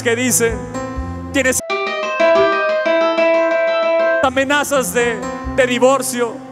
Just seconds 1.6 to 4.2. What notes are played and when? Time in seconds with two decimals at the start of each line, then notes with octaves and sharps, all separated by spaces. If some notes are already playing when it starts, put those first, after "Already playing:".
Already playing: E5
1.70 G4
1.86 D#5
2.03 C5
2.20 E4
2.35 G4
2.52 D#5
2.69 C5
2.86 E4
3.01 A4
3.18 E4
3.34 C5
3.51 E4
3.67 A4 E5
3.83 E4
3.99 C5